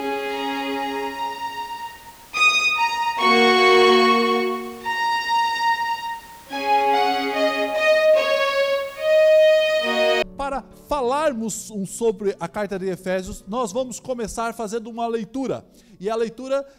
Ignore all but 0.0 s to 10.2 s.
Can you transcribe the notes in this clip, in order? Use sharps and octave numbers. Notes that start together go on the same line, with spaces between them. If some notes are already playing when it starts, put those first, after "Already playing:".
Already playing: C#4 G#4
A#5
A#5
D#6
A#5
A#3 F#4 C#6
A#5
C#4 G#4 G#5
F#5
D#5
D#5
C#5
D#5
A#3 F#4